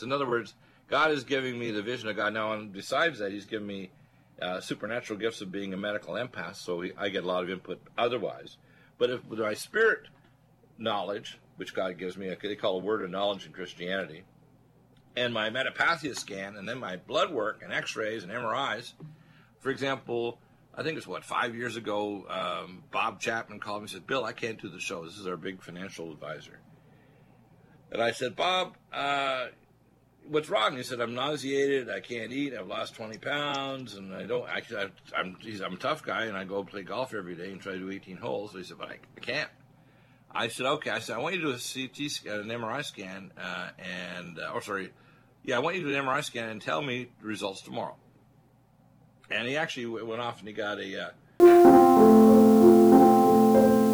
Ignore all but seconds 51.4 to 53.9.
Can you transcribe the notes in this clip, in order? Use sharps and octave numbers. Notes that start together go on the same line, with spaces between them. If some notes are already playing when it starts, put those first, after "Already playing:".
Already playing: F4
C4
A3
C5
F4
C4
A3
C5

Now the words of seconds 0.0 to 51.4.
In other words, God is giving me the vision of God. Now, and besides that, He's given me uh, supernatural gifts of being a medical empath, so I get a lot of input otherwise. But if my spirit knowledge, which God gives me, they call a word of knowledge in Christianity, and my metapathia scan, and then my blood work and X-rays and MRIs, for example. I think it's what five years ago. Um, Bob Chapman called me and said, "Bill, I can't do the show. This is our big financial advisor." And I said, Bob, uh, what's wrong? He said, I'm nauseated. I can't eat. I've lost 20 pounds. And I don't, actually, I, I'm, I'm a tough guy and I go play golf every day and try to do 18 holes. So he said, but I, I can't. I said, okay. I said, I want you to do a CT scan, an MRI scan, uh, and, uh, or sorry, yeah, I want you to do an MRI scan and tell me the results tomorrow. And he actually went off and he got a, uh,